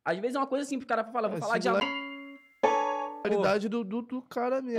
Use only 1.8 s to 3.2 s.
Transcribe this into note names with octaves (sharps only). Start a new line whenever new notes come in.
C#4 B5 C7 F7
D4 A4 B4 C#5 G#5 A#5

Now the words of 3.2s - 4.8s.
singularidade do, do, do cara mesmo.